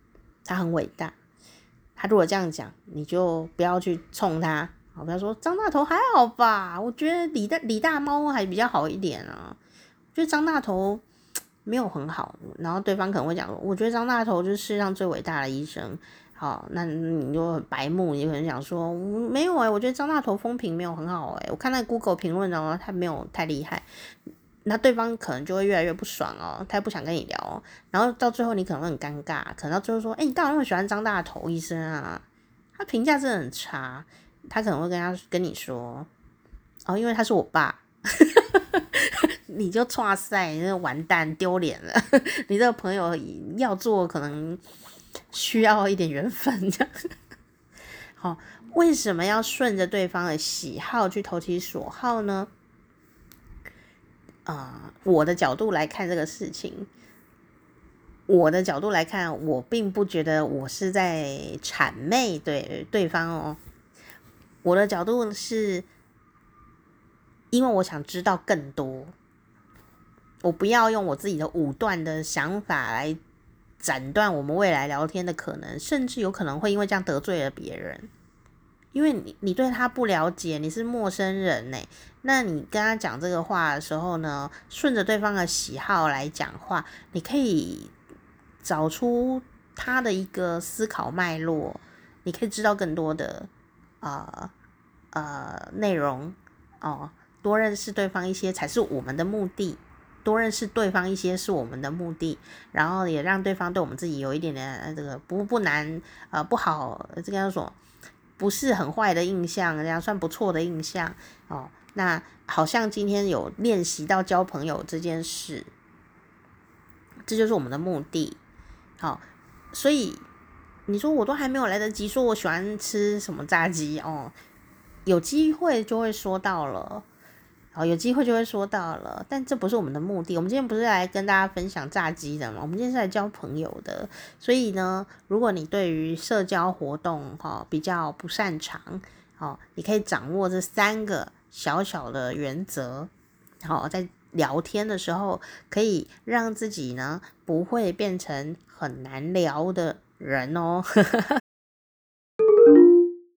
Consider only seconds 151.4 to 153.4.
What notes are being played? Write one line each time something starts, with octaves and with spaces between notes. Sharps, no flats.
A4
G#4
A#4
D4
F4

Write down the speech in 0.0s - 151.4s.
他很伟大。他如果这样讲，你就不要去冲他，好，不要说张大头还好吧？我觉得李大李大猫还比较好一点啊。我觉得张大头没有很好，然后对方可能会讲说，我觉得张大头就是世界上最伟大的医生。好，那你就很白目，你可能想说没有哎、欸，我觉得张大头风评没有很好哎、欸，我看那 Google 评论哦，他没有太厉害，那对方可能就会越来越不爽哦，他也不想跟你聊，然后到最后你可能会很尴尬，可能到最后说，哎、你干嘛那么喜欢张大头医生啊？他评价真的很差，他可能会跟他跟你说，哦，因为他是我爸，你就剉赛，你就完蛋，丢脸了，你这个朋友要做可能。需要一点缘分，这样。好，为什么要顺着对方的喜好去投其所好呢？啊、我的角度来看这个事情，我的角度来看，我并不觉得我是在谄媚对对方哦。我的角度是，因为我想知道更多，我不要用我自己的武断的想法来。斩断我们未来聊天的可能，甚至有可能会因为这样得罪了别人。因为你你对他不了解，你是陌生人呢。那你跟他讲这个话的时候呢，顺着对方的喜好来讲话，你可以找出他的一个思考脉络，你可以知道更多的呃呃内容哦，多认识对方一些才是我们的目的，多认识对方一些是我们的目的，然后也让对方对我们自己有一点点这个不不难呃不好这个叫做。不是很坏的印象，这样算不错的印象哦。那好像今天有练习到交朋友这件事，这就是我们的目的。好、哦，所以你说我都还没有来得及说我喜欢吃什么炸鸡哦，有机会就会说到了。好，有机会就会说到了，但这不是我们的目的。我们今天不是来跟大家分享炸鸡的嘛？我们今天是来交朋友的。所以呢，如果你对于社交活动哈比较不擅长，好，你可以掌握这三个小小的原则。好，在聊天的时候，可以让自己呢不会变成很难聊的人哦。